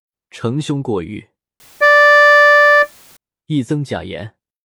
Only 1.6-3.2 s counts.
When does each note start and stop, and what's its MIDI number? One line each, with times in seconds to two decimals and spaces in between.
1.81 2.82 74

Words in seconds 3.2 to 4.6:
亦增假言。